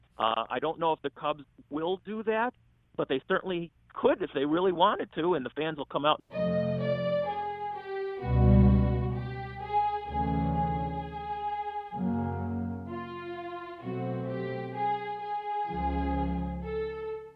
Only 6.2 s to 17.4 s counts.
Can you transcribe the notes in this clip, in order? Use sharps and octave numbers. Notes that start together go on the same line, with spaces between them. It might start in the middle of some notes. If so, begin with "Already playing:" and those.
F2 C3 F3 A3 D#5
D5
G#4
G4
C#2 B2 G3 B3 F#4
G4
G#4
D2 C3 E3 A3 C#4 G#4
G#4
F#2 C#3 F#3 A#3
F4
B2 F#3 A3 C4 F#4
G4
G#4
G#4
C#2 C#3 F3
A4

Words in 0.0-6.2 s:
Uh, I don't know if the Cubs will do that, but they certainly could if they really wanted to, and the fans will come out